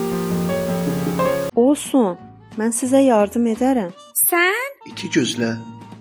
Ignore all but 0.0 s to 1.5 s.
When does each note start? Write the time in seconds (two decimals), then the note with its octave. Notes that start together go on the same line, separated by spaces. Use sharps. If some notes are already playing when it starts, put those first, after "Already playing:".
Already playing: F3 A#3 G4
0.11 F3
0.30 F2
0.49 F2 C#5
0.68 F2
0.87 C#3
1.06 C#3
1.19 C5
1.25 F3 C#5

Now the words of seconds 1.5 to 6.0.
Olsun. Mən sizə yardım edərəm. Sən İti gözlə